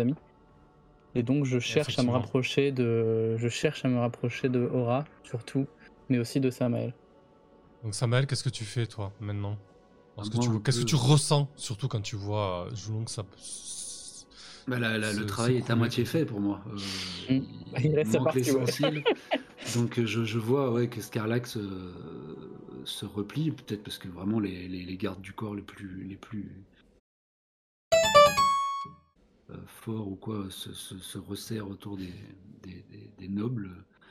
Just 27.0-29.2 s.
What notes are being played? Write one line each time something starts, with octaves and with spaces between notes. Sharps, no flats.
E5
A5
D5
G#5
C#6